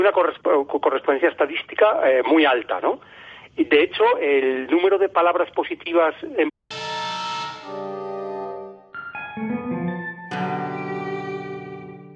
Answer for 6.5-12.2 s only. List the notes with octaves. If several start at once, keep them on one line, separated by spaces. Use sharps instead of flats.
D#4 A4
G2 C#3 D4 G4 D#5
F6
G#5
A3
B3
F3
A5
F#2 B2 D3 F#3 G4